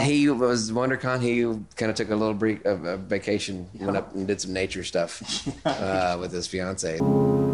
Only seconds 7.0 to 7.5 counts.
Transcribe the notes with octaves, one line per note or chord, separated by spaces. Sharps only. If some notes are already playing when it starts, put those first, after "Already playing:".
Already playing: F2 C#3 G#3